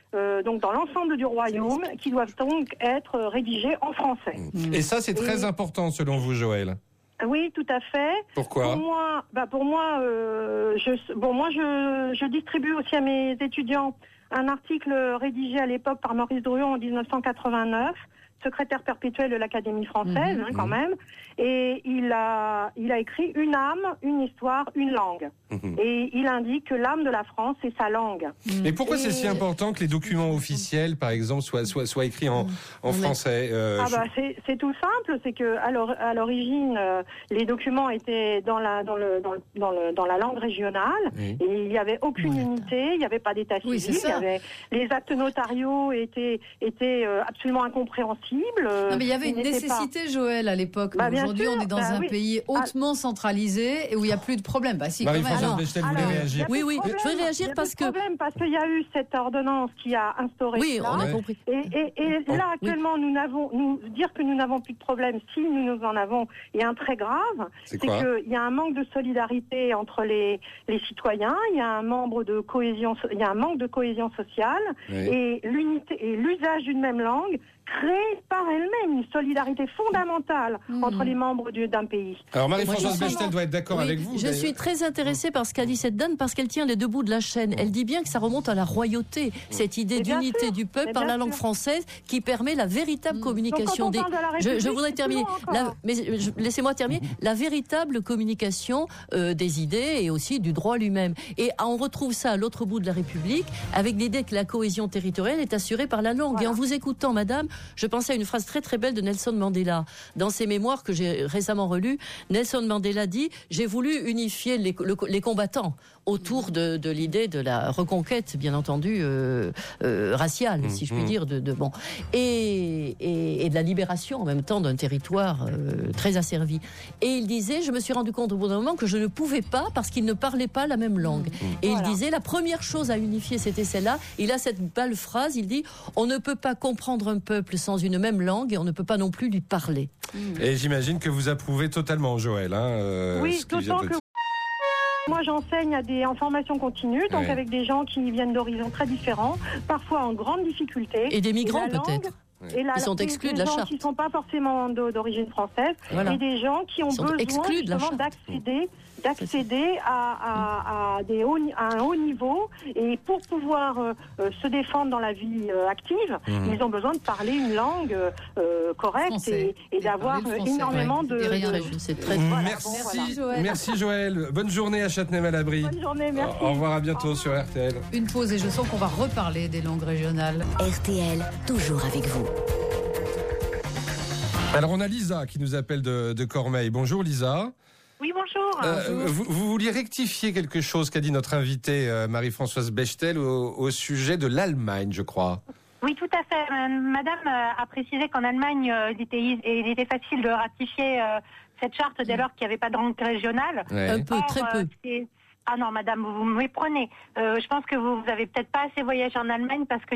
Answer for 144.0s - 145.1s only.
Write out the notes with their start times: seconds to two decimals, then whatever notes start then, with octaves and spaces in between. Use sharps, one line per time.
144.16 A#5
144.61 C#5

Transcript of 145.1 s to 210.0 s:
moi j'enseigne à des en formation continue, donc Ouais. avec des gens qui viennent d'horizons très différents, parfois en grande difficulté. Et des migrants la langue, peut-être. Et Ils sont exclus des de la gens charte. qui ne sont pas forcément d'o- d'origine française, Voilà. et des gens qui ont besoin d'accéder, d'accéder à, à, à des hauts, ni- à un haut niveau. Et pour pouvoir euh, euh, se défendre dans la vie euh, active, Mhm. ils ont besoin de parler une langue euh, correcte Français. et, d'avoir énormément ouais. de, Et rien de- d'ajouter. C'est très Voilà, merci, bon, voilà. Joël. merci Joël. Bonne journée à Châtenay-Malabry. Bonne journée, merci. Au revoir, à bientôt sur RTL. Une pause et je sens qu'on va reparler des langues régionales. RTL, toujours avec vous. Alors on a Lisa qui nous appelle de, de Cormeil. Bonjour Lisa. Oui, bonjour. Euh, vous, vous vouliez rectifier quelque chose qu'a dit notre invitée euh, Marie-Françoise Bechtel au, au sujet de l'Allemagne, je crois. Oui, tout à fait. Euh, Madame a précisé qu'en Allemagne, euh, il était, il était facile de ratifier euh, cette charte dès lors qu'il n'y avait pas de langue régionale. Ouais. un peu, Or, très peu. ah non, Madame, vous, vous me méprenez. Euh, je pense que vous, vous avez peut-être pas assez voyagé en Allemagne parce que